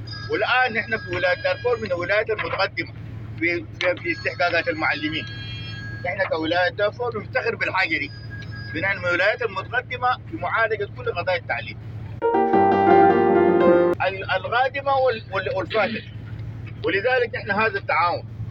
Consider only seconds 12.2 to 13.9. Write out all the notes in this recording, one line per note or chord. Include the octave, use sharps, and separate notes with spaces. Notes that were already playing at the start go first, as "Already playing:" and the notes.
A#4
A#3 G4
G2 G4
G2 G4
F4
F3 G4
F4
A#3 G4
G2
F4
F3
C5
F3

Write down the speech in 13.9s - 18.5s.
القادمه والفاتت ولذلك نحن هذا التعاون